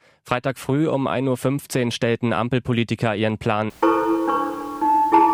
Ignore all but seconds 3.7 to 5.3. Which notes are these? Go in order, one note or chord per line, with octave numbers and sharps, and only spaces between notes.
E4 A4 B4 C5 A#5 C#6
D4 B4 C#6
D#4
E4 G#4 A5 A#5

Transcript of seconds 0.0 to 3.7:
Freitag früh um 1.15 Uhr stellten Ampelpolitiker ihren Plan